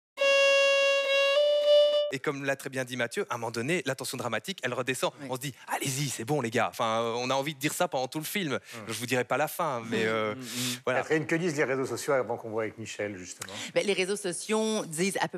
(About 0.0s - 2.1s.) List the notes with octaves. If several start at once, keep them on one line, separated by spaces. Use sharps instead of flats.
C#5
C#5
D5
D5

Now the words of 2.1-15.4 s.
et comme l'a très bien dit Mathieu, à un moment donné, la tension dramatique, elle redescend. On se dit, allez-y, c'est bon les gars. Enfin, on a envie de dire ça pendant tout le film. Mmh. Je vous dirai pas la fin, mais euh, voilà. Catherine, que disent les réseaux sociaux avant qu'on voit avec Michel justement? Bien, les réseaux sociaux disent à peu